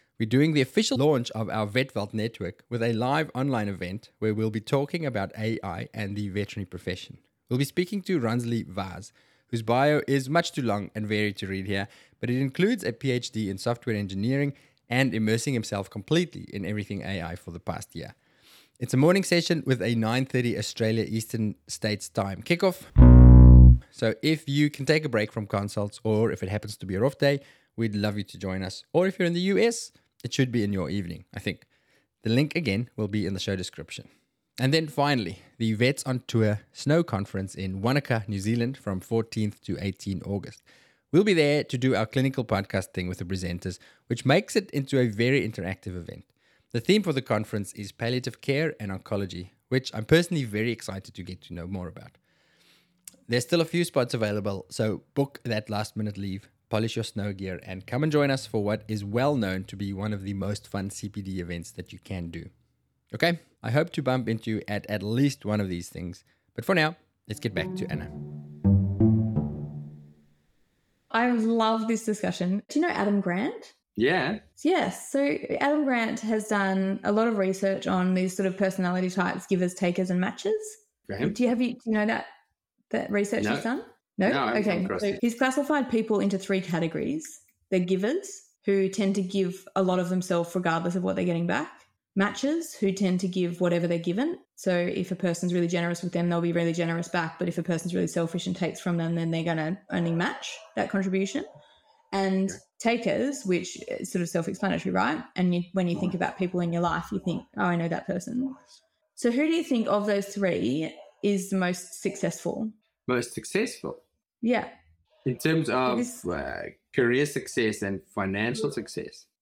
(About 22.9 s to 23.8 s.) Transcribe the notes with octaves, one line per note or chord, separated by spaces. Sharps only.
B1 B3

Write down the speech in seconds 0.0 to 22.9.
we're doing the official launch of our VetVault network with a live online event where we'll be talking about AI and the veterinary profession. We'll be speaking to Ransley Vaz, whose bio is much too long and varied to read here, but it includes a PhD in software engineering and immersing himself completely in everything AI for the past year. It's a morning session with a 9:30 Australia Eastern States time kickoff.